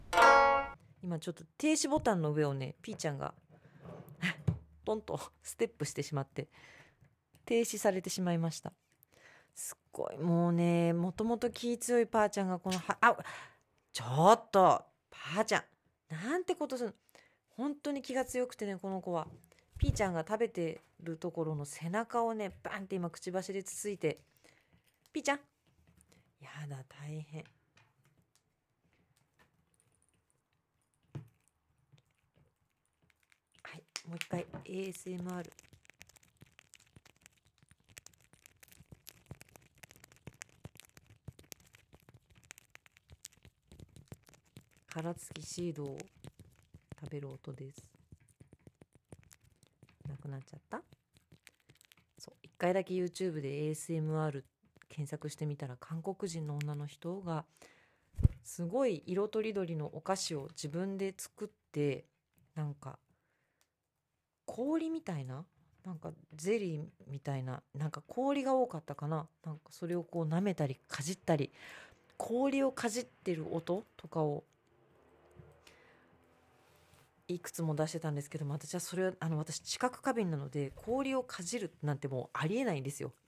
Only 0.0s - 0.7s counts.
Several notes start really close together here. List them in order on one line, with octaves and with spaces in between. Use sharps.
F3 A#3 C#4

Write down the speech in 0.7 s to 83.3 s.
今ちょっと停止ボタンの上をねピーちゃんがポンとステップしてしまって停止されてしまいました。すっごいもうねもともと気強いばあちゃんがこのはあちょっとばあちゃんなんてことする本当に気が強くてねこの子は。ピーちゃんが食べてるところの背中をねバンって今くちばしでつついて。ピーちゃんやだ大変。もう一回。ASMR 殻付きシードを食べる音です。なくなっちゃった？そう。一回だけ YouTube で ASMR 検索してみたら韓国人の女の人がすごい色とりどりのお菓子を自分で作ってなんか氷みたいななんかゼリーみたいななんか氷が多かったかな。なんかそれをこう舐めたりかじったり氷をかじってる音とかをいくつも出してたんですけども私はそれはあの私知覚過敏なので氷をかじるなんてもうありえないんですよ。